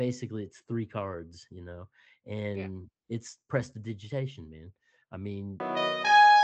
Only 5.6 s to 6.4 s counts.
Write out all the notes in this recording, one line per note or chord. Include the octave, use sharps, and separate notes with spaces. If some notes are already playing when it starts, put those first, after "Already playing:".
Already playing: D#3 F#3 B3 E4
D#5
G#5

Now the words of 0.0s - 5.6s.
basically it's three cards, you know, and yeah. it's prestidigitation, man. I mean,